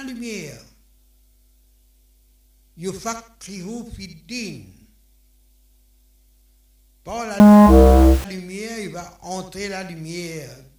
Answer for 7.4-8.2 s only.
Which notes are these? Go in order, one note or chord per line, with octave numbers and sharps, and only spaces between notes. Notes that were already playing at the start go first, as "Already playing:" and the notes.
Already playing: G#3
C2